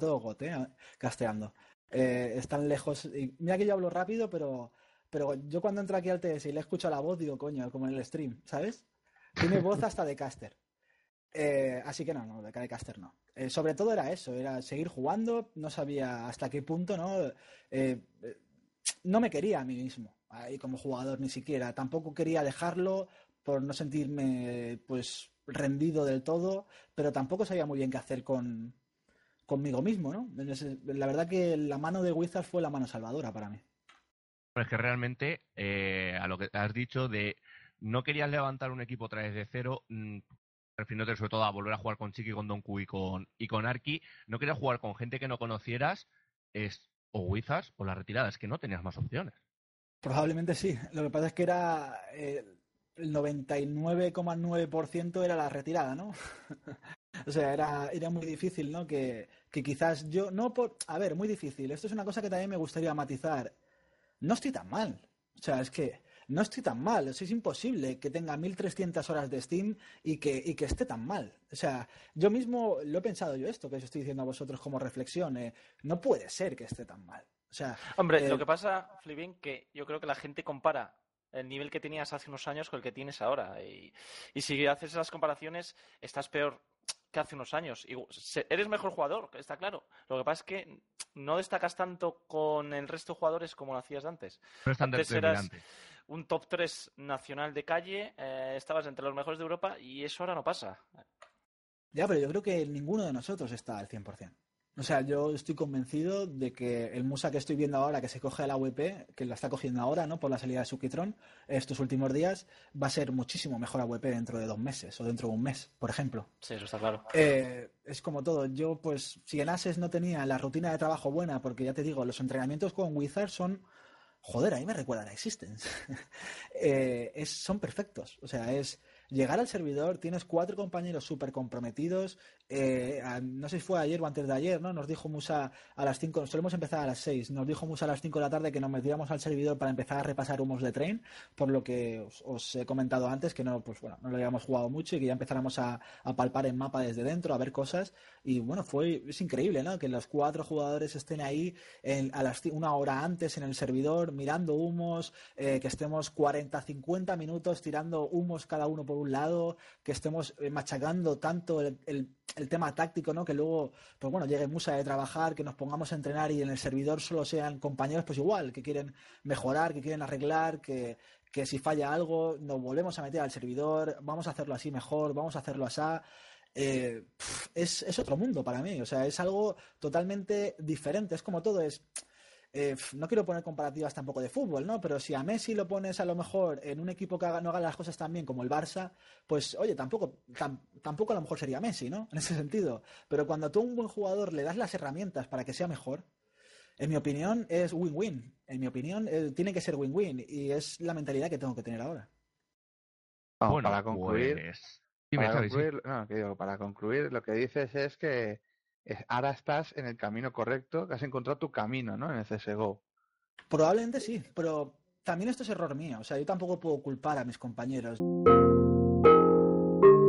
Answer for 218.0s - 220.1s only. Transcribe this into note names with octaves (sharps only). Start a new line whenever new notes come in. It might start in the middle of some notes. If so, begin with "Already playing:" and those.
Already playing: F3 C4 F4
F2 C3 F3 A#3 F4 A#4
F3 C4 D#4 G#4 A#4
D3 G#3 G4